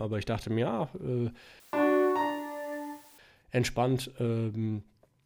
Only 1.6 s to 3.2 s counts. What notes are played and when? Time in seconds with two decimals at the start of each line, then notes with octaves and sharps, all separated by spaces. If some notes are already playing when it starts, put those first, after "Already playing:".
1.73 D4 F#4
2.16 D4 A#5